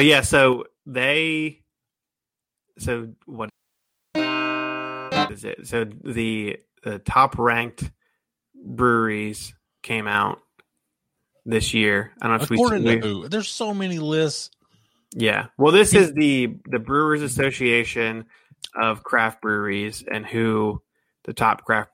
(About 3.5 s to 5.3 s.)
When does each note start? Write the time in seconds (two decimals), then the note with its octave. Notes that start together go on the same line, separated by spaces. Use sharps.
4.15 C3 D#4
5.12 G2 D3 C4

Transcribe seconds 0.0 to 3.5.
yeah, so they. So what